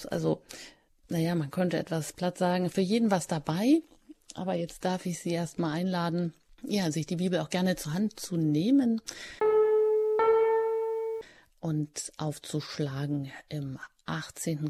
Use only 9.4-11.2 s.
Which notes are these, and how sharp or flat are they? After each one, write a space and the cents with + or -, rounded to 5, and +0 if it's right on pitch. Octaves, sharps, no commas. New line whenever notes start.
A4 -35
A4 +30